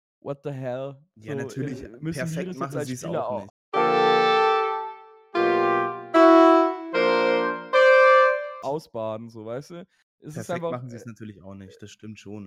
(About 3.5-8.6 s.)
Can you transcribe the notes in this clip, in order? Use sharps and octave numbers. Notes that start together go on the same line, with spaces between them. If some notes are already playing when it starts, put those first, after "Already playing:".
D3 F3 A#3 G4 A4
B2 F#3 A#3 F4 G4
E4 F#4
F3 A#3 D4 A#4 C5
C5 D5